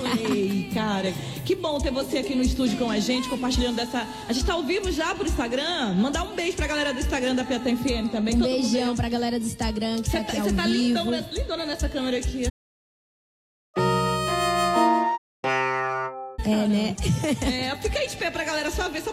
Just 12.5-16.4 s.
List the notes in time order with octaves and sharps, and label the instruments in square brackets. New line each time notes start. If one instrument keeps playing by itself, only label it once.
[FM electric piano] C2 F#3 [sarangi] A#4 [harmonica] D#5
[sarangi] F4
[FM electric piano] A#3 E4 [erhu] A#5
[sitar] C3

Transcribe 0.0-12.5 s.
Ei, cara, que bom ter você aqui no estúdio com a gente, compartilhando dessa. A gente tá ao vivo já por Instagram. Mandar um beijo pra galera do Instagram da Piatã FM também. Um beijão pra galera do Instagram que Você tá tá, aqui você tá vivo. lindão, né? lindona nessa câmera aqui.